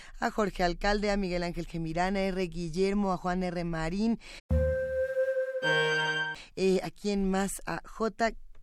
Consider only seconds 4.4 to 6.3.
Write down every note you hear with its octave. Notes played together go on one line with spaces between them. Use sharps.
D#2 C5
D#3 A#4 G6